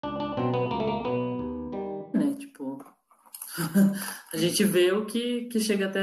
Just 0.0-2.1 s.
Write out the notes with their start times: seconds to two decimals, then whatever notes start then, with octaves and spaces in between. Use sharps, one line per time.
0.03 C#2 D4
0.20 D4
0.37 B2 F#3 C4
0.54 B3
0.71 C#2 A#3
0.80 A3
0.88 A#3
1.04 B2 F#3 B3
1.39 D#2
1.72 D#3 G3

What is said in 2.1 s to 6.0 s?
né? Tipo, a gente vê o que, que chega até